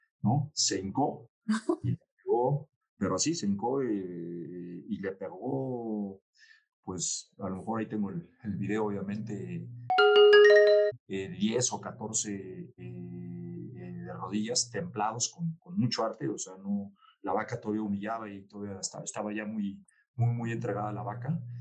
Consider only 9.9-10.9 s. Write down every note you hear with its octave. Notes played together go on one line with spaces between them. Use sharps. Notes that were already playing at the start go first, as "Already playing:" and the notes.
Already playing: F#5
G#4 F6
G#4
G#4 G#6
A#6
D#5
A#6
D#5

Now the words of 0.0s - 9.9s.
¿no? Se hincó y le pegó, pero así se hincó y, y le pegó, pues a lo mejor ahí tengo el, el video, obviamente,